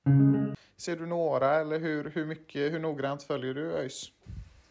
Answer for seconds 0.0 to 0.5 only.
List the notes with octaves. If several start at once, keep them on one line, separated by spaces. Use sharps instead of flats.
C#3
G#3
G#3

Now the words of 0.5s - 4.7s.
ser du några eller hur, hur mycket, hur noggrant följer du ÖIS?